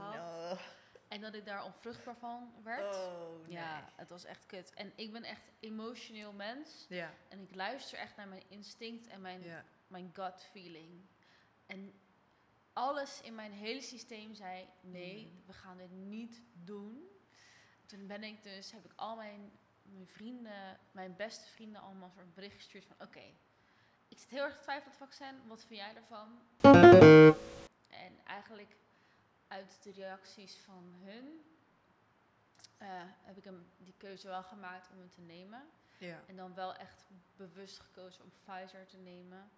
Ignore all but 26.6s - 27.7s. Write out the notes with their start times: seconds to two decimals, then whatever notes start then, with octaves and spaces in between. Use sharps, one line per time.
26.64 C#4
26.74 F3
26.83 F4
26.92 F#3
27.01 D#3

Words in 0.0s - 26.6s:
had. no. En dat ik daar onvruchtbaar van werd. Oh, nee. Ja, het was echt kut. En ik ben echt emotioneel mens. Ja, En ik luister echt naar mijn instinct en mijn, ja, mijn gut feeling. En alles in mijn hele systeem zei: nee, Mm. we gaan dit niet doen. toen ben ik dus, heb ik al mijn, mijn vrienden, mijn beste vrienden allemaal een bericht gestuurd van oké, ik zit heel erg te twijfelen op het vaccin, wat vind jij ervan?